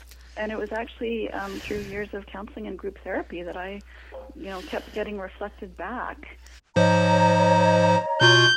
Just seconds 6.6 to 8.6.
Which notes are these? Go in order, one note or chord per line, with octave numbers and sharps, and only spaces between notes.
G#2 F3 C5 C#5 D#5 A#5
B2 F4 C#6 G6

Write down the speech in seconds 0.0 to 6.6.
And it was actually um, through years of counseling and group therapy that I, you know, kept getting reflected back